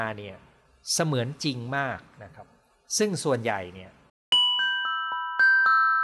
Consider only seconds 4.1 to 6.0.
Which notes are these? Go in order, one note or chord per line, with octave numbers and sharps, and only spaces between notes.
B5 F#7
G6
E6
B5
G6
E6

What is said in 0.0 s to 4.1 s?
เนี่ยเสมือนจริงมากนะครับซึ่งส่วนใหญ่เนี่ย